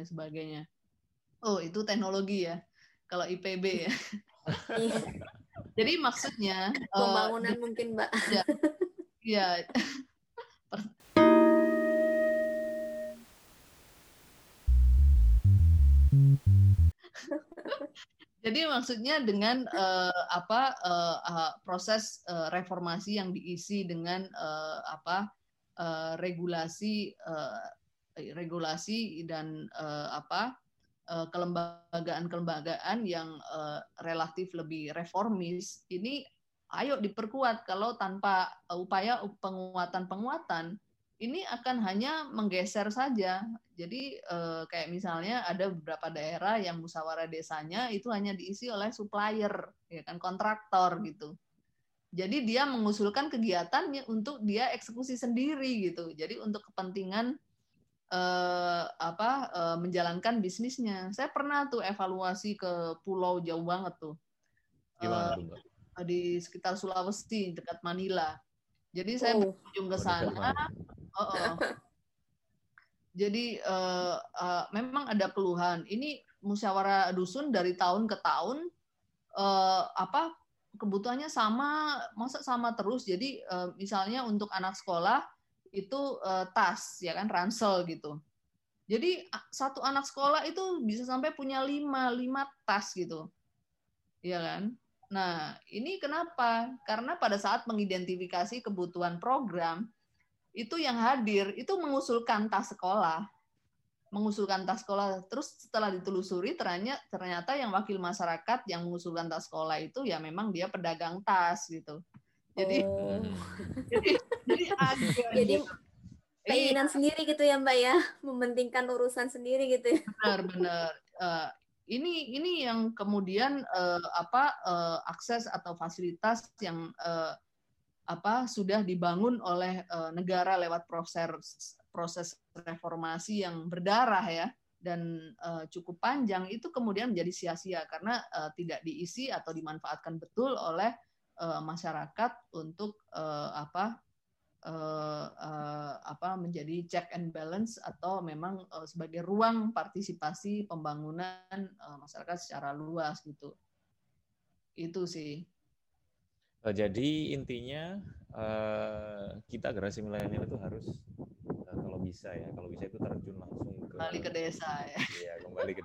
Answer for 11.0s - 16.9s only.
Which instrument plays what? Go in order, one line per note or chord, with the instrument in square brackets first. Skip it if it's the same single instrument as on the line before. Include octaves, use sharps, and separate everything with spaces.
[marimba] A#3 F#4 G4 [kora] D#4 [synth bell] E4 [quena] D#5
[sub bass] B1
C#2
A1
G2
E2
C#2
C#3
G2
E2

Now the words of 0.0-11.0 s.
sebagainya. Oh itu teknologi ya kalau IPB ya. Jadi maksudnya eh, pembangunan uh, mungkin mbak. ya, ya.